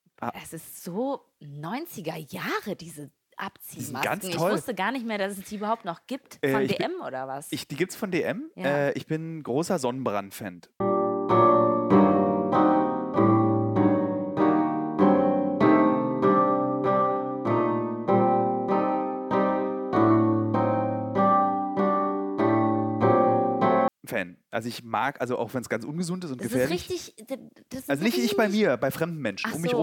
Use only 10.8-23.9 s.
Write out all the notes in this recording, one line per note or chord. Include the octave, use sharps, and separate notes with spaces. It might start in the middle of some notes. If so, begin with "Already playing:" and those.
Already playing: A#2 G3 D4
A#2 F#3 A3 D4
G2 D#3 F#3 A#3
G3 C4 D#4 F#4
A2 G3 D4
G2 D#3 F#3
D#3 G3 A#3 F#4
G2 F#3 C4
C3 D#3 A3
C3 G3 D4
C3 G3 D4
A#2 A3 D#4
A#2 G3 C4
G3 C4 D#4 A4
G3 C4 D#4
A2 A3 D4 F#4
F#3 C4 D#4
G3 D4 G4
G3 D4 F#4
A2 A3 D4 G4
A#2 F#3 C4 G4
F#3 A3 C4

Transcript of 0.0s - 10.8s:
Ah. Es ist so 90er Jahre, diese Abziehmasken. ganz Ich toll. wusste gar nicht mehr, dass es die überhaupt noch gibt. Äh, Von ich bin- DM oder was? Ich, die gibt's von DM. Ja. Äh, ich bin großer Sonnenbrand-Fan.